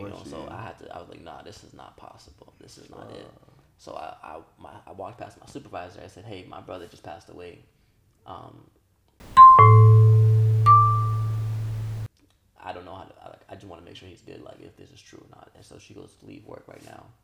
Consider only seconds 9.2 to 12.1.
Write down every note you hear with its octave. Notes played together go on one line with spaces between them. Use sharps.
C6
A2
D6